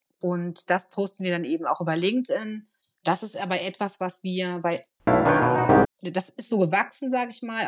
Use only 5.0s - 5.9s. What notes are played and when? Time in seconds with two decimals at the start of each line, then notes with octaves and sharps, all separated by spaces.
5.07 B1 A3 E4 F5
5.25 D#3 D4 F4 B4 C#5 G5
5.42 B2
5.56 D#4 F#4
5.69 C2 G#2 D#3 G4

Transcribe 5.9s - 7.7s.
das ist so gewachsen, sage ich mal.